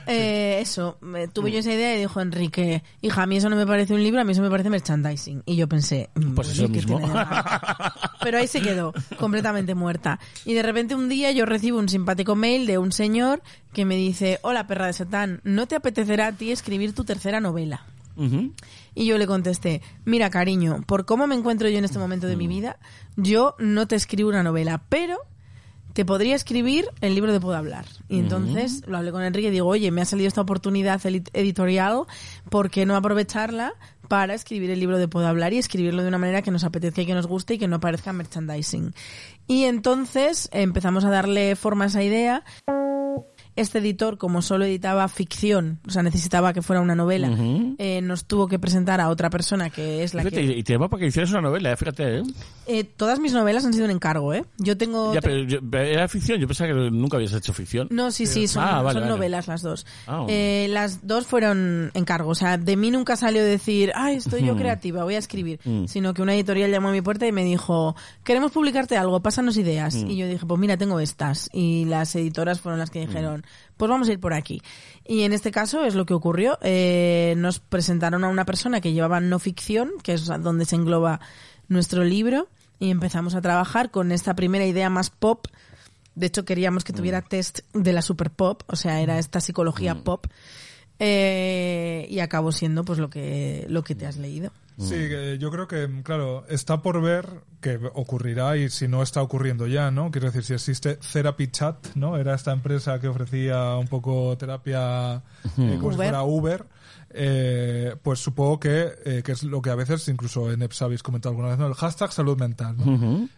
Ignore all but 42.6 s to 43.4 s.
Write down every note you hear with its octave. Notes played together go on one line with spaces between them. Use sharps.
C#4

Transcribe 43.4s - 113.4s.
Este editor, como solo editaba ficción, o sea, necesitaba que fuera una novela, eh, nos tuvo que presentar a otra persona que es la Fíjate, que... Y te llamo para que hicieras una novela, eh, fíjate, ¿eh? Eh, todas mis novelas han sido un encargo, ¿eh? Yo tengo... Ya, pero yo- era ficción, yo pensaba que nunca habías hecho ficción. No, sí, sí, son, Ah, vale, son vale. novelas las dos. Ah. Eh, las dos fueron encargos. O sea, de mí nunca salió decir, ay, estoy yo Mm. creativa, voy a escribir. Mm. Sino que una editorial llamó a mi puerta y me dijo, queremos publicarte algo, pásanos ideas. Mm. Y yo dije, pues mira, tengo estas. Y las editoras fueron las que Mm. dijeron, pues vamos a ir por aquí. Y en este caso es lo que ocurrió. Eh, nos presentaron a una persona que llevaba no ficción, que es donde se engloba nuestro libro, y empezamos a trabajar con esta primera idea más pop. De hecho, queríamos que tuviera test de la super pop, o sea, era esta psicología pop. Eh, y acabó siendo pues lo que, lo que te has leído. Sí, que yo creo que, claro, está por ver que ocurrirá y si no está ocurriendo ya, ¿no? Quiero decir, si existe Therapy Chat, ¿no? Era esta empresa que ofrecía un poco terapia eh, como si Uber. fuera Uber. Eh, pues supongo que, eh, que es lo que a veces, incluso en EPS habéis comentado alguna vez, ¿no? El hashtag salud mental, ¿no?